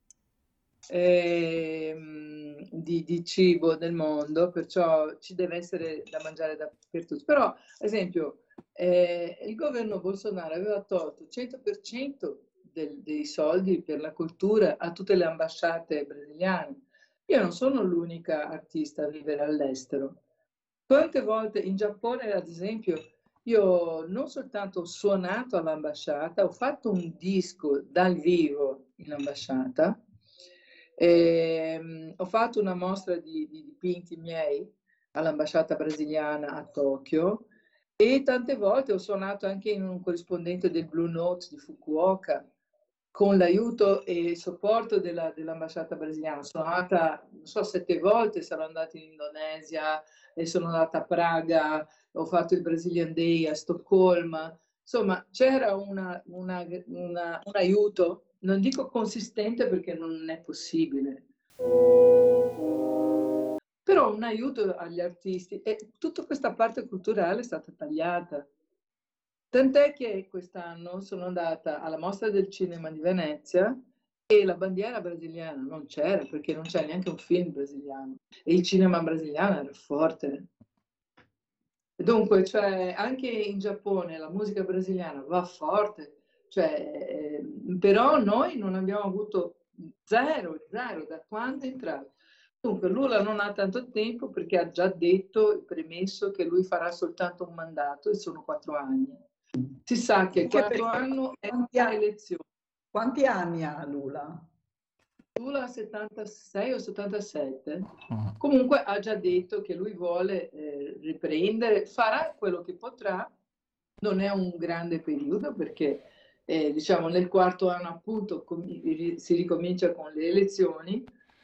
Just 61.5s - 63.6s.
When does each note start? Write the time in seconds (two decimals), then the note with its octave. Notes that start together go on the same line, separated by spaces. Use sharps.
61.61 F2 A#2 B3 B4
62.58 G#2 C3 D#4